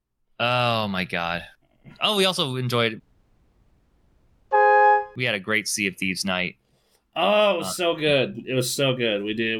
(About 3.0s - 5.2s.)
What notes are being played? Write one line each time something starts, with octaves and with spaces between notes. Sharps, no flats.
G#4 C5 G#5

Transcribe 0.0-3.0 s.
Oh my god. Oh, we also enjoyed.